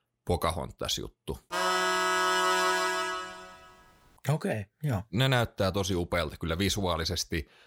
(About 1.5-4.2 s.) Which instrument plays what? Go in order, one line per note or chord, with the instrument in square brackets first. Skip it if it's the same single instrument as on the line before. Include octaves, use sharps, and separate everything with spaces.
[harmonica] F#3 E4